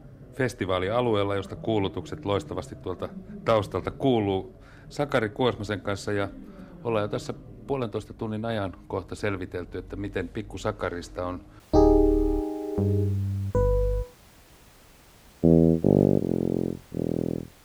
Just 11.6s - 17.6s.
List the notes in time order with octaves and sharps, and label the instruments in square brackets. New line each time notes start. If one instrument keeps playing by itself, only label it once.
[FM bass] D1 [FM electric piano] D#4 G4 G#4
[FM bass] G2
[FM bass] G1 [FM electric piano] B4
[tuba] E2
G1
F1
E1